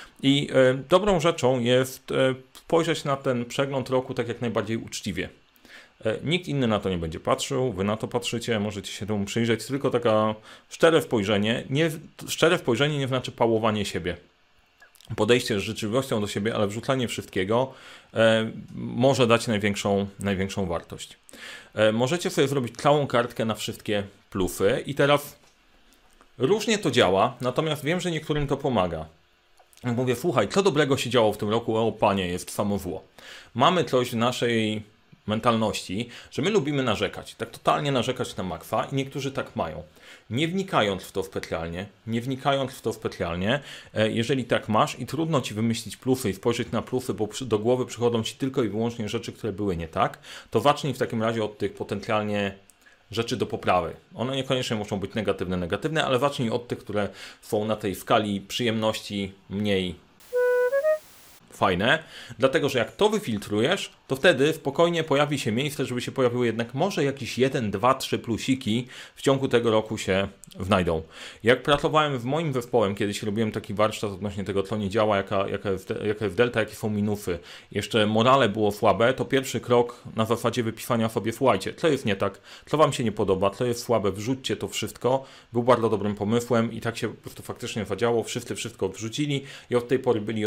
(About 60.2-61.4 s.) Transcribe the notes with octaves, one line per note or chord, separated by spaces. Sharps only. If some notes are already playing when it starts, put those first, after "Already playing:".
B4
C#5
D#5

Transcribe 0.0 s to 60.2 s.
I e, dobrą rzeczą jest e, spojrzeć na ten przegląd roku tak jak najbardziej uczciwie. E, nikt inny na to nie będzie patrzył, wy na to patrzycie, możecie się temu przyjrzeć, tylko taka szczere spojrzenie, nie, szczere spojrzenie nie znaczy pałowanie siebie podejście z życzliwością do siebie, ale wrzucanie wszystkiego e, może dać największą, największą wartość. E, możecie sobie zrobić całą kartkę na wszystkie plusy i teraz różnie to działa, natomiast wiem, że niektórym to pomaga. Mówię, słuchaj, co dobrego się działo w tym roku? O panie, jest samo zło. Mamy coś w naszej mentalności, że my lubimy narzekać, tak totalnie narzekać na makwa i niektórzy tak mają. Nie wnikając w to specjalnie, nie wnikając w to specjalnie, e, jeżeli tak masz i trudno ci wymyślić plusy i spojrzeć na plusy, bo do głowy przychodzą ci tylko i wyłącznie rzeczy, które były nie tak, to zacznij w takim razie od tych potencjalnie rzeczy do poprawy. One niekoniecznie muszą być negatywne, negatywne, ale zacznij od tych, które są na tej skali przyjemności mniej